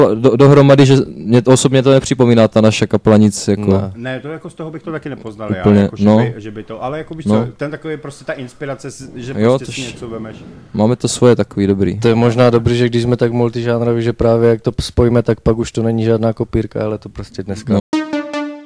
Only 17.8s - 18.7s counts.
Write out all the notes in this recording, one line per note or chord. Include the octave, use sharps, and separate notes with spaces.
D#4
D4
D4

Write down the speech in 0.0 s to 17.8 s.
do, dohromady, že mě to, osobně to nepřipomíná ta naše kapela nic jako... Ne. Ne, to jako z toho bych to taky nepoznal, Úplně, já, jako, že, no. by, že by to, ale jako víš No. co, ten takový prostě ta inspirace, že Jo, prostě si něco vemeš. Máme to svoje takový dobrý. To je možná dobrý, že když jsme tak multižánroví, že právě jak to spojíme, tak pak už to není žádná kopírka, ale to prostě dneska No.